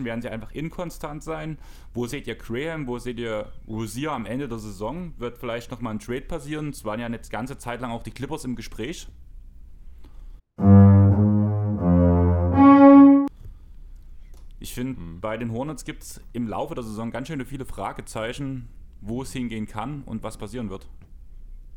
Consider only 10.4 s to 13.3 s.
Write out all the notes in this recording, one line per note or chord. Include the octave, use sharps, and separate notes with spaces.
G2
G#2
F2
C#4